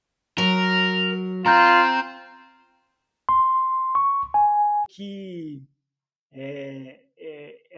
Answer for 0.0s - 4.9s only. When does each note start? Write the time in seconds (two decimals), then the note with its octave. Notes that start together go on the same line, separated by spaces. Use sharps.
0.38 F#3 A#4
1.46 C4 F4 A#5 G6
3.29 C6
3.95 C#6
4.34 G#5